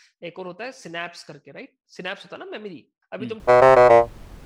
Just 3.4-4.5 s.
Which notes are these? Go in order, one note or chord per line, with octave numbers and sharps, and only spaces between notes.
B2
C3
B2
A#2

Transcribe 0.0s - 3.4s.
एक और होता है स्नैप्स करके राइट स्नैप्स होता है ना मेमोरी अभी हम्म। तुम